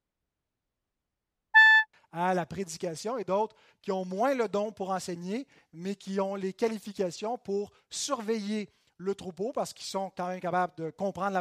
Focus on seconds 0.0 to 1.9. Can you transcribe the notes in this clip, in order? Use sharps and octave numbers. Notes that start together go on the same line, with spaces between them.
A5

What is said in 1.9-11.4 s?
à la prédication et d'autres qui ont moins le don pour enseigner, mais qui ont les qualifications pour surveiller le troupeau parce qu'ils sont quand même capables de comprendre la